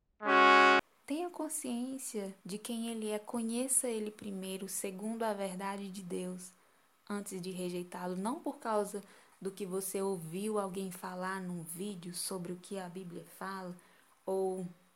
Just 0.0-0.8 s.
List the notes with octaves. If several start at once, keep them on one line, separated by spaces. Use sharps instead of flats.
G#3 C#4 F#4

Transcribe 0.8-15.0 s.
Tenha consciência de quem ele é, conheça ele primeiro, segundo a verdade de Deus, antes de rejeitá-lo, não por causa do que você ouviu alguém falar num vídeo sobre o que a Bíblia fala, ou